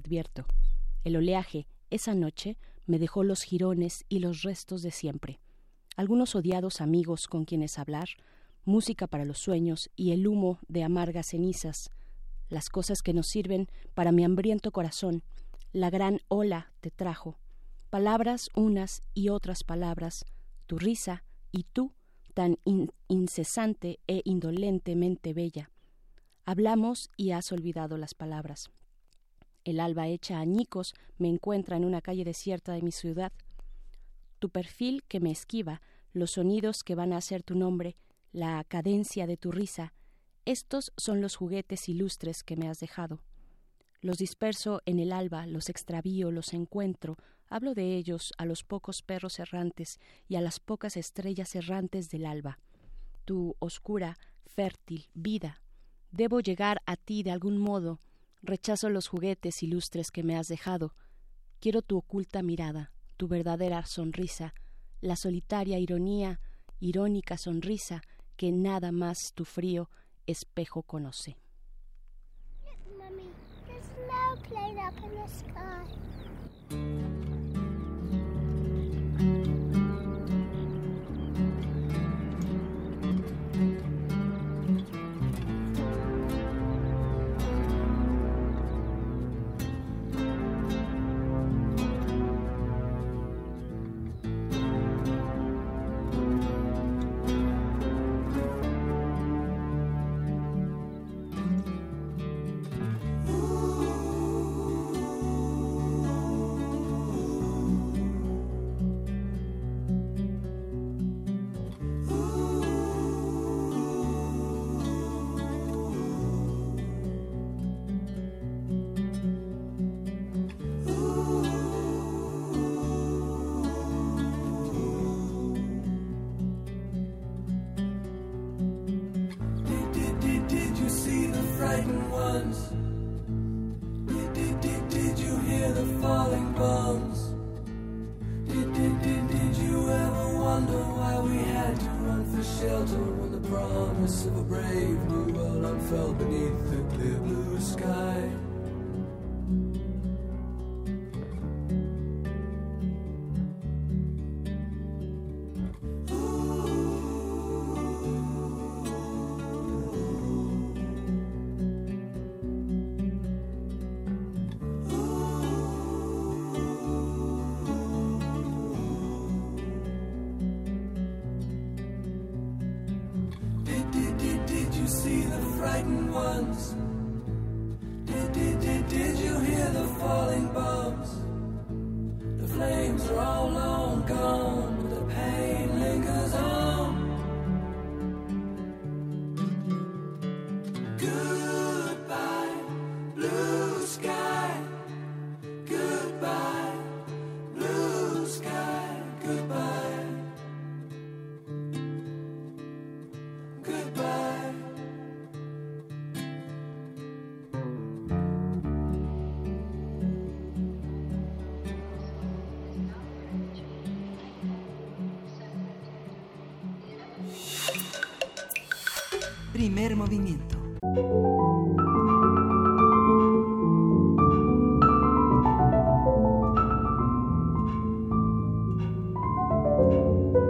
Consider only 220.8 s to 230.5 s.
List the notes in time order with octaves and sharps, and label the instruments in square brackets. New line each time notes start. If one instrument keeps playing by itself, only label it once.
[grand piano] F#2 F#5
B4
F#2 A4
G5
E3 B5
F#2
E6
D6
A3 C6
D6
F#2 E6
E6
F#3 D6
E6
A3 D6
C6
A3
A3
E3
F#2
D2 D6
B3
D2
E6
D6
B3 C6
B5
B1 B5
A5
B1 F#5
E5
B1 E5
C5
A2
A5
F#1 D6
E6
F#1 E6
D6
B2 C6
E2
A2 C6
A2
A1 D6
A1
F#3
F#3
B5
D2 C6
F#5
D2 E5
D5
F#2 C5
F#2
B4